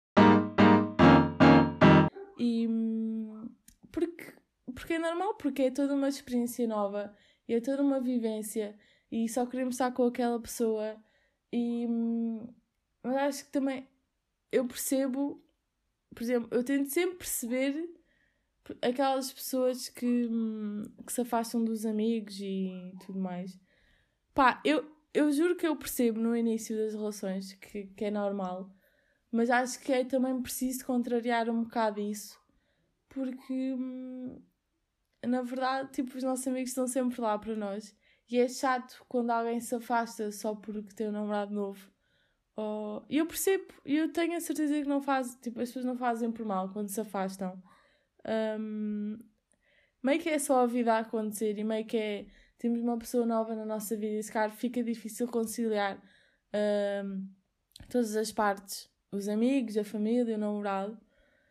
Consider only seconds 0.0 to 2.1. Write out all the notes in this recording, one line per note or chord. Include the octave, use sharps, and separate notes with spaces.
G#2 G3 A#3 D#4
G#2 G3 A#3 D#4
F2 D#3 A#3 C#4
F2 D#3 A#3 C#4
F2 D#3 G3